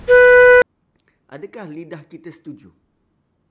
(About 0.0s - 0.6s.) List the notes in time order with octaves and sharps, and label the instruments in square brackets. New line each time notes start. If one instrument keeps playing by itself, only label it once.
[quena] B4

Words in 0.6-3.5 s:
Adakah lidah kita setuju?